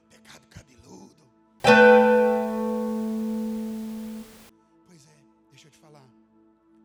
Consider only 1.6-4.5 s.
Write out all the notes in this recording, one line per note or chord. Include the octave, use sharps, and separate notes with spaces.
A3 B4 E5 G5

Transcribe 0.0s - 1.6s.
Pecado cabeludo.